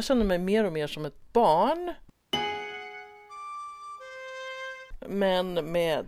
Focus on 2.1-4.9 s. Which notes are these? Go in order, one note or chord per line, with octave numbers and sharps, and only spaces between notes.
G#4 F#5 F#7
D6
C5